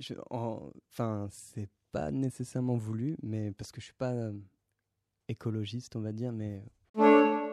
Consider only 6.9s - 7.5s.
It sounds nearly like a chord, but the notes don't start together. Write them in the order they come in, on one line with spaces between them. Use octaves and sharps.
A3 D4 C#5